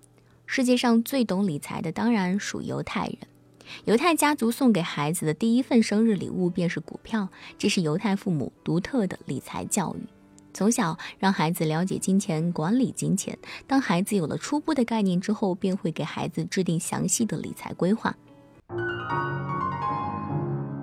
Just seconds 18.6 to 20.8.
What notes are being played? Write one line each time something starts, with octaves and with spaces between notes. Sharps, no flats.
A#1 A#2 F3
F#6
F6
D#6
F#1 F2 C#3 F#3 A#5 C#6
F#1 F2 C3 C#6
C6
A#5
G#5 C6
G#1 F#2 D#3 F#3
C#2 C#3 F3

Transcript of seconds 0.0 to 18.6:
世界上最懂理财的当然属犹太人。犹太家族送给孩子的第一份生日礼物便是股票，这是犹太父母独特的理财教育。从小让孩子了解金钱，管理金钱。当孩子有了初步的概念之后，便会给孩子制定详细的理财规划。